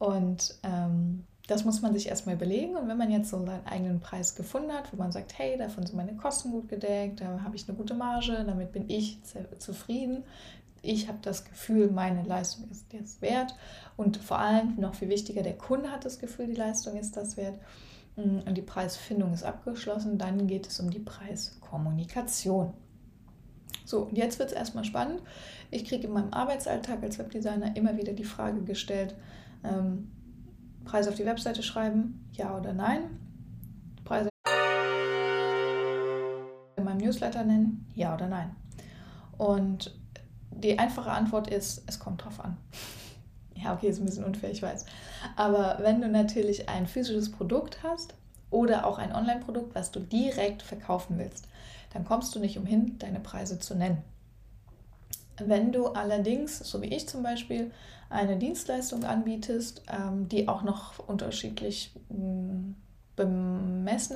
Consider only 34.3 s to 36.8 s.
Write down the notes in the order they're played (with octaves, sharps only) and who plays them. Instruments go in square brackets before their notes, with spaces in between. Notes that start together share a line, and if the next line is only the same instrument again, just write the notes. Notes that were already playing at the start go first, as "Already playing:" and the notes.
[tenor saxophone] C3 [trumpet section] A#4 F#5 [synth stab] D5 A#5 D#6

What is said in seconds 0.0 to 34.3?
Und ähm, das muss man sich erstmal überlegen. Und wenn man jetzt so seinen eigenen Preis gefunden hat, wo man sagt, hey, davon sind meine Kosten gut gedeckt, da habe ich eine gute Marge, damit bin ich zufrieden. Ich habe das Gefühl, meine Leistung ist jetzt wert. Und vor allem, noch viel wichtiger, der Kunde hat das Gefühl, die Leistung ist das wert. Mm, und die Preisfindung ist abgeschlossen. Dann geht es um die Preiskommunikation. So, und jetzt wird es erstmal spannend. Ich kriege in meinem Arbeitsalltag als Webdesigner immer wieder die Frage gestellt, ähm, Preise auf die Webseite schreiben, ja oder nein? Preise